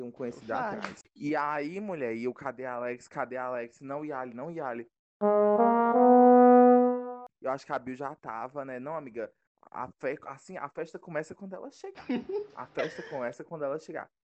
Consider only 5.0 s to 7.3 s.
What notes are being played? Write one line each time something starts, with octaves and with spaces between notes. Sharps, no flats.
G#3
A#3
B3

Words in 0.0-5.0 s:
um conhecido Vai. atrás. E aí, mulher, e eu, cadê Alex? Cadê Alex? Não, Yali, não, Yali.